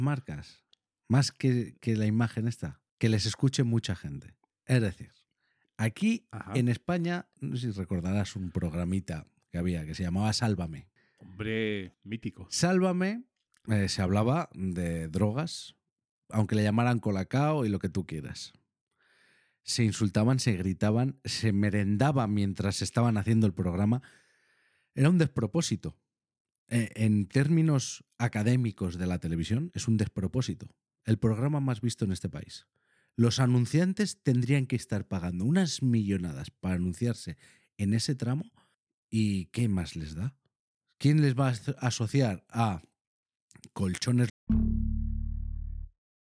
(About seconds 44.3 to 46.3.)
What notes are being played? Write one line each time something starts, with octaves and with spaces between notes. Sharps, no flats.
D1 G#1 A3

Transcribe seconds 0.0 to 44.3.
marcas? Más que, que la imagen esta. Que les escuche mucha gente. Es decir, aquí Ajá. en España, no sé si recordarás un programita que había que se llamaba Sálvame. Hombre, mítico. Sálvame eh, se hablaba de drogas, aunque le llamaran colacao y lo que tú quieras. Se insultaban, se gritaban, se merendaban mientras estaban haciendo el programa. Era un despropósito. eh, en términos académicos de la televisión, es un despropósito. El programa más visto en este país. Los anunciantes tendrían que estar pagando unas millonadas para anunciarse en ese tramo. ¿Y qué más les da? ¿Quién les va a asociar a Colchones